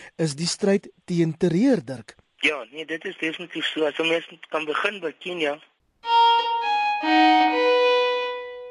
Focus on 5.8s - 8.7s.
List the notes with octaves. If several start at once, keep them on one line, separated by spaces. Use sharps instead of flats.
A#4
G#5
D#4 F#5
B4